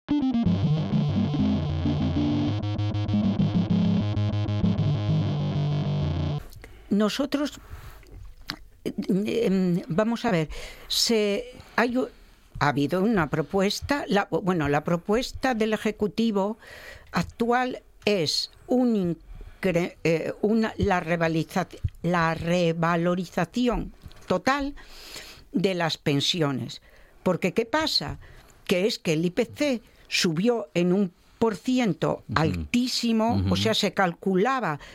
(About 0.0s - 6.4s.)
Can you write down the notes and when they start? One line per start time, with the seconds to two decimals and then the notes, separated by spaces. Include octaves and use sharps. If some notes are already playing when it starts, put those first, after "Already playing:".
0.11 D4
0.22 C4
0.34 A#3
0.46 G2 F3 G#3
0.62 D3 F3
0.70 D#3
0.77 G2
0.92 D3 F3 G#3
1.08 G2
1.16 G3 A#3
1.24 D3
1.34 D4
1.39 F2 G#3 C4
1.54 D3
1.69 F2
1.84 D3 A#3 D4
2.00 F2 G#3 C4
2.15 D3 A#3 D4
2.31 G#2
2.47 G#2
2.62 G#2
2.78 G#2
2.94 G#2
3.08 G#2
3.13 G#3
3.23 G#2 G3 A#3
3.39 G#2 D#3 G3
3.54 G#2 F3 G#3
3.70 G#2 F3 G#3
3.85 G#2
4.00 G#2
4.16 G#2
4.32 G#2
4.48 G#2
4.63 G#2 F3 G#3
4.77 G#2 D#3
4.85 D3
4.94 G#2
5.08 G2 D#3
5.25 D3
5.39 G2
5.55 D3
5.70 G2
5.85 D3
6.02 F2
6.16 D3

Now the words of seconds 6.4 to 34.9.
nosotros, vamos a ver, se, hay, ha habido una propuesta, la, bueno, la propuesta del Ejecutivo actual es un eh, una, la, revaliza- la revalorización total de las pensiones. Porque ¿qué pasa? Que es que el IPC subió en un por ciento altísimo, o sea, se calculaba